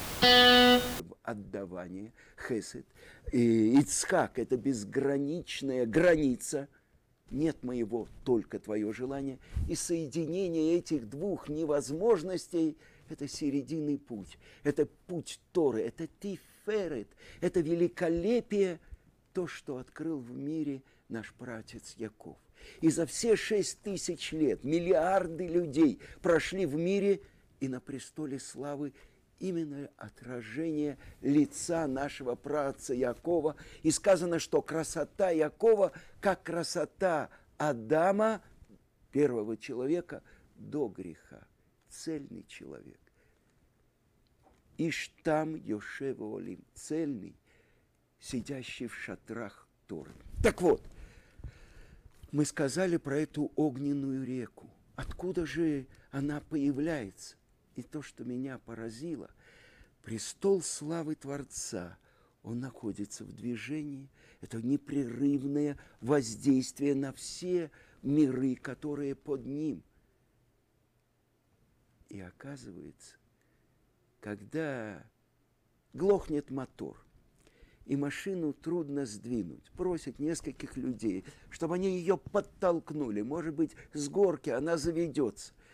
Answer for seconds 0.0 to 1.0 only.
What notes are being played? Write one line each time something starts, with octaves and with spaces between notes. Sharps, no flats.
B3